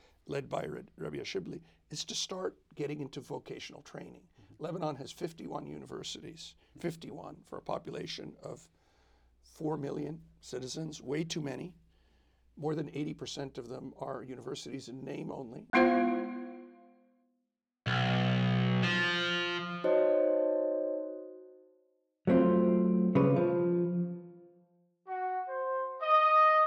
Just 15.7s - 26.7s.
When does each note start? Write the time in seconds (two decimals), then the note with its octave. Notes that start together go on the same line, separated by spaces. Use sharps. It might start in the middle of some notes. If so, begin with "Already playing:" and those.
15.73 G#3 B3 E4 F4 C5 F5
17.87 B1
18.83 F3
19.84 D#4 F#4 C5 C#5 D#5
22.27 F#3 A3 C4 F4
23.15 C#3 G3 B4
23.36 F3
25.06 F#4
25.47 C5
26.01 D#5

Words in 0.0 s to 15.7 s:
led by Rabih Shibli, is to start getting into vocational training. Mm-hmm. Lebanon has 51 universities, 51 for a population of 4 million citizens, way too many. More than 80% of them are universities in name only.